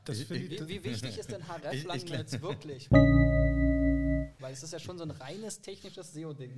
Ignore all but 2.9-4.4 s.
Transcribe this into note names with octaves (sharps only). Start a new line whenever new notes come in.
A#1 D3 C#4 D#5 B6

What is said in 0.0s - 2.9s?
das wie, wie, wie, wichtig ist denn HRF-Lang jetzt wirklich?